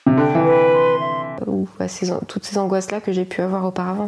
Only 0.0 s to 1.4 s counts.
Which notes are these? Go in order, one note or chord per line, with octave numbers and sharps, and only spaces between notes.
C3
D3 G5
E3
B4
C6
E5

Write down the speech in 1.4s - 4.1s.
ou à ces- toutes ces angoisses-là que j'ai pu avoir auparavant.